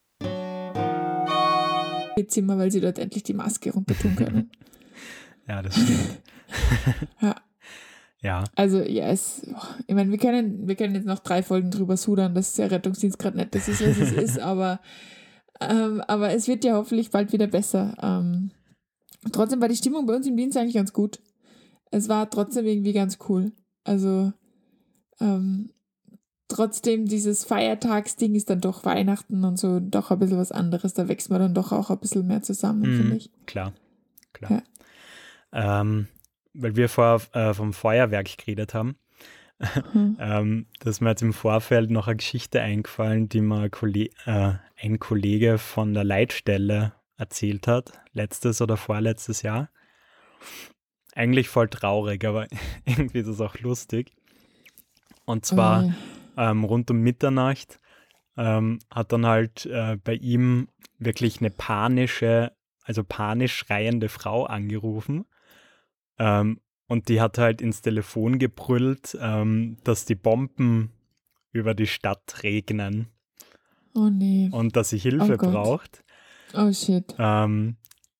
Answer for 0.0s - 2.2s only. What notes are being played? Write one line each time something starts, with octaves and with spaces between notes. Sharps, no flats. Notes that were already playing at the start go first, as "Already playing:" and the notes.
F#3 D4
D#3 F3 F4 F#5
D#5 C#6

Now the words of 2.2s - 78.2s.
ihr Zimmer, weil sie dort endlich die Maske runter tun können. ja, das stimmt. ja. Ja. Also, ja, es, ich meine, wir können, wir können jetzt noch drei Folgen drüber sudern, dass der Rettungsdienst gerade nicht das ist, was es ist, aber, ähm, aber es wird ja hoffentlich bald wieder besser. Ähm, trotzdem war die Stimmung bei uns im Dienst eigentlich ganz gut. Es war trotzdem irgendwie ganz cool. Also, ähm, trotzdem dieses Feiertagsding ist dann doch Weihnachten und so doch ein bisschen was anderes. Da wächst man dann doch auch ein bisschen mehr zusammen, mhm, finde ich. Klar, klar. Ja. Ähm, weil wir vorher äh, vom Feuerwerk geredet haben. Mhm. ähm, da ist mir jetzt im Vorfeld noch eine Geschichte eingefallen, die mir Kollege, äh, ein Kollege von der Leitstelle erzählt hat, letztes oder vorletztes Jahr. Eigentlich voll traurig, aber irgendwie ist es auch lustig. Und zwar mhm ähm, rund um Mitternacht, ähm, hat dann halt äh, bei ihm wirklich eine panische, also panisch schreiende Frau angerufen. Ähm, und die hat halt ins Telefon gebrüllt, ähm, dass die Bomben über die Stadt regnen. Oh nee. Und dass sie Hilfe oh braucht. Oh shit. Ähm,